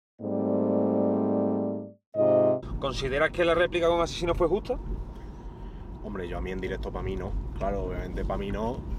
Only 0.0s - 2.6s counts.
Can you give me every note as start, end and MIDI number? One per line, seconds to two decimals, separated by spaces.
0.21 1.89 44
0.21 1.89 55
0.21 1.89 57
0.21 1.89 60
0.21 1.89 74
2.15 2.54 44
2.15 2.54 48
2.15 2.54 65
2.15 2.54 75